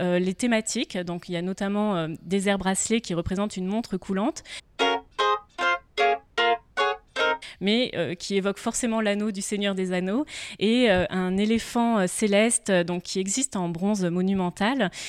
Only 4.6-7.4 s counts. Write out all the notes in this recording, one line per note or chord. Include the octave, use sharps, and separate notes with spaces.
C#4 F#4 A#4 F5
G#4 C5 D#5
F4 C5 F5
A#3 C#4 G#4 C#5
A#3 F4 A#4
G#4 C#5 F#5
C4 D#4 A#4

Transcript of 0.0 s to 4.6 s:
les thématiques. Donc il y a notamment des airs bracelets qui représentent une montre coulante,